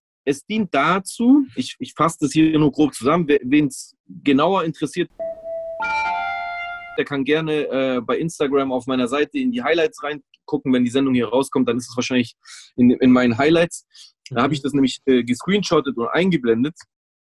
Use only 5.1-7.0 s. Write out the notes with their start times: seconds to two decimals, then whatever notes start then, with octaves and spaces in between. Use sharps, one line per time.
5.20 E5
5.80 A5 F6 D7
6.05 F5 G5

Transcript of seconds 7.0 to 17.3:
der kann gerne äh, bei Instagram auf meiner Seite in die Highlights reingucken. Wenn die Sendung hier rauskommt, dann ist es wahrscheinlich in, in meinen Highlights. Da habe ich das nämlich äh, gescreenshottet und eingeblendet.